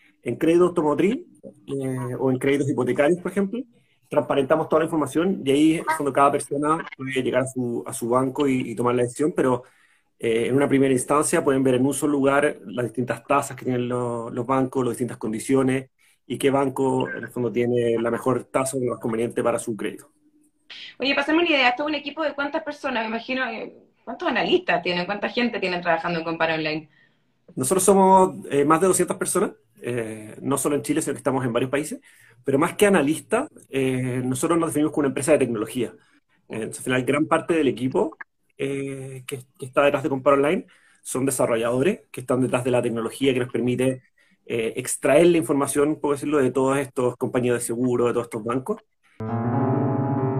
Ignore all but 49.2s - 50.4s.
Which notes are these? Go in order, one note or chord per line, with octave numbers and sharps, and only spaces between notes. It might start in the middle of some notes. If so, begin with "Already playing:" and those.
Already playing: A2
A#2
B2
C#3
C3
D3
C#3
C#3
C3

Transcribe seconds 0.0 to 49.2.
en crédito automotriz eh, o en créditos hipotecarios, por ejemplo, transparentamos toda la información y ahí es cuando cada persona puede llegar a su, a su banco y, tomar la decisión, pero eh, en una primera instancia pueden ver en un solo lugar las distintas tasas que tienen los, los bancos, las distintas condiciones y qué banco en el fondo tiene la mejor tasa o más conveniente para su crédito. Oye, para hacerme una idea, ¿esto es un equipo de cuántas personas? Me imagino, ¿cuántos analistas tienen? ¿Cuánta gente tienen trabajando en Compara Online? Nosotros somos eh, más de 200 personas, eh, no solo en Chile, sino que estamos en varios países, pero más que analista, eh, nosotros nos definimos como una empresa de tecnología. Entonces, al final, gran parte del equipo que, está detrás de Compar Online son desarrolladores que están detrás de la tecnología que nos permite extraer la información, puedo decirlo, de todas estas compañías de seguro, de todos estos bancos,